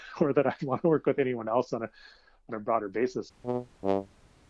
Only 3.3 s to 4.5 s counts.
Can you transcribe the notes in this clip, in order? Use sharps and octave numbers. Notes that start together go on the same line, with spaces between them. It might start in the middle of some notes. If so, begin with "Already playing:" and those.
B2
G2